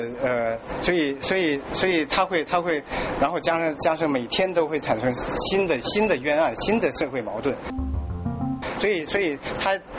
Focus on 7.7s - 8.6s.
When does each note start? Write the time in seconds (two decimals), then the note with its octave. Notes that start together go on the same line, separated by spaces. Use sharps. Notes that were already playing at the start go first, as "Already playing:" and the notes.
Already playing: C4
7.78 C#2
7.94 F2
8.10 F2
8.25 C#3 A#3
8.41 C4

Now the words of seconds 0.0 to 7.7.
呃，所以所以所以他会他会，然后加上加上每天都会产生新的新的冤案、新的社会矛盾，